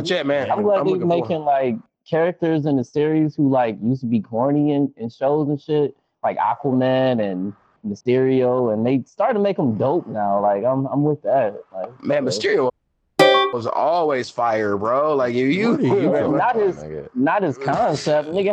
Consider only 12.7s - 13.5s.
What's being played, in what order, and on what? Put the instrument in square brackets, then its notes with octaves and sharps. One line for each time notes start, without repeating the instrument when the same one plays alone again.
[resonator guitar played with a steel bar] G4 [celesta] C5 C#5 D#5
[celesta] C#6